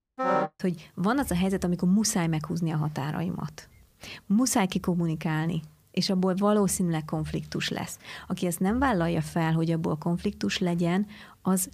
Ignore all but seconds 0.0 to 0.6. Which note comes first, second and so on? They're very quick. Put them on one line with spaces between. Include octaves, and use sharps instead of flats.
C4 F#3 G3 D#3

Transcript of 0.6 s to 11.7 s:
hogy van az a helyzet, amikor muszáj meghúzni a határaimat. Muszáj kikommunikálni, és abból valószínűleg konfliktus lesz. Aki ezt nem vállalja fel, hogy abból konfliktus legyen, az